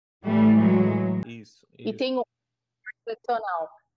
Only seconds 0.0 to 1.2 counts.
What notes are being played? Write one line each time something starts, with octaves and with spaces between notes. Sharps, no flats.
A2 E3 G3 A3
F#3 G#3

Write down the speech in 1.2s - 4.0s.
Isso, isso. E tem o tradicional.